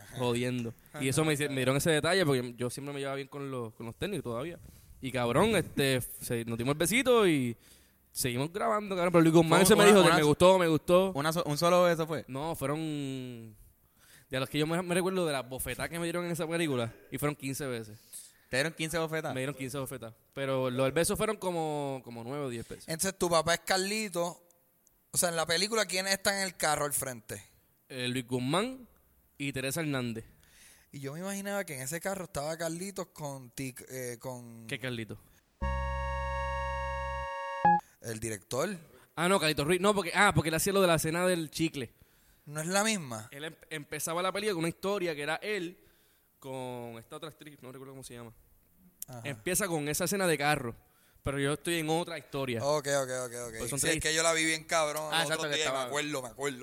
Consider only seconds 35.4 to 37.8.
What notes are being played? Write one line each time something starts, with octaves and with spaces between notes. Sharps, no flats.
C2 C#5 A#5
F3 G#5